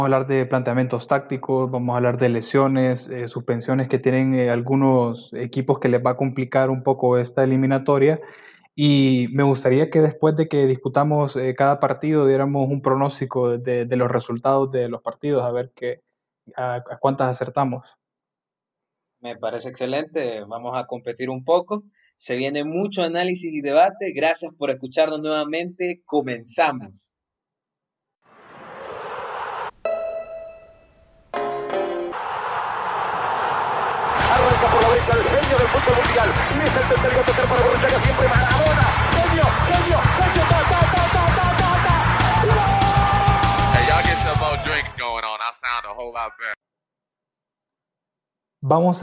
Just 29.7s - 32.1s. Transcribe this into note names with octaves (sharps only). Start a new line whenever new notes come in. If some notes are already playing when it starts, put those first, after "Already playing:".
E5
C#3 F4
F3 G3